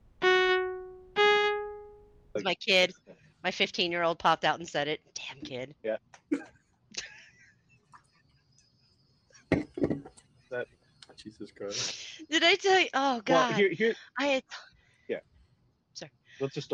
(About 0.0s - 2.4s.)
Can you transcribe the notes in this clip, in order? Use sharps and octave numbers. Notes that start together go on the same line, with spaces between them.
F#4
G#4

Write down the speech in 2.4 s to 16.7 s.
was my kid. My 15 year old popped out and said it. Damn kid. Yeah. that. Jesus Christ. Did I tell you? Oh, God. Well, here, here. I had Let's just.